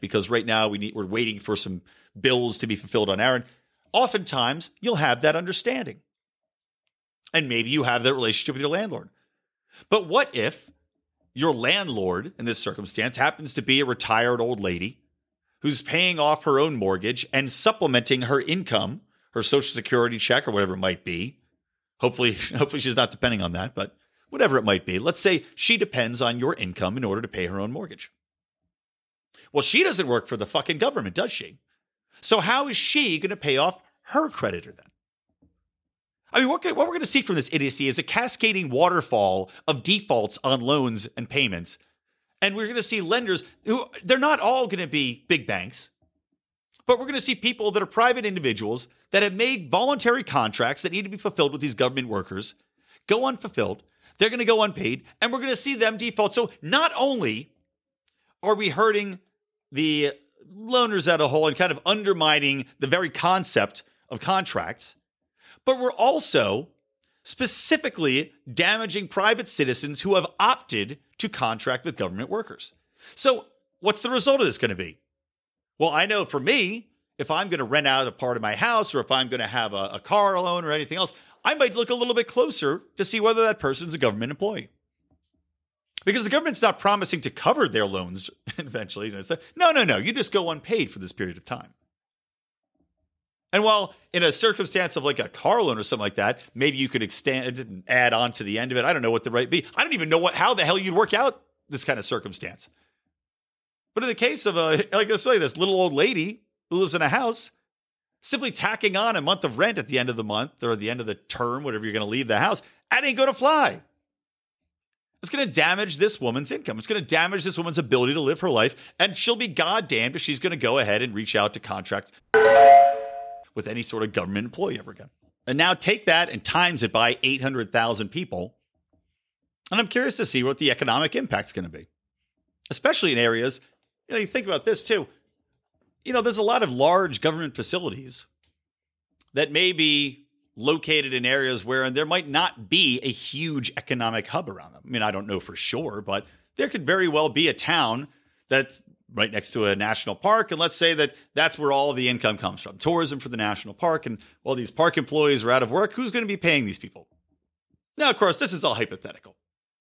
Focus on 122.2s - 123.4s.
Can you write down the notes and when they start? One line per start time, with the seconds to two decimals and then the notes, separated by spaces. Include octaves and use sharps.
122.34 A4
122.45 C#5
122.55 F5